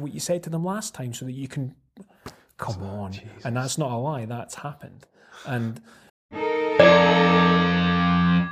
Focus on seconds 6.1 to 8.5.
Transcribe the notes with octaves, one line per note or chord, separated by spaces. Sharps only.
D#4 A4 A#4
F2 D5 D6 G#6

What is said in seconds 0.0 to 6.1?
what you said to them last time so that you can come on and that's not a lie that's happened and